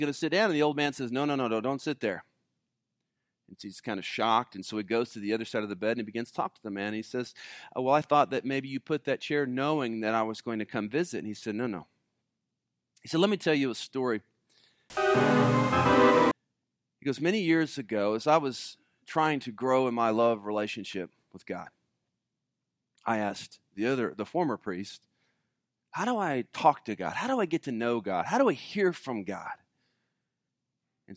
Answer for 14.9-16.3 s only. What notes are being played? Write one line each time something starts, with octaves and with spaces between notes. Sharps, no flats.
F#4 G4 D#5
B2 D3 G#3
C5
F2 C3 G5 G#5 D#6 E6
B3 C4 D4 D#4 G4 B4
E3 A#4 B4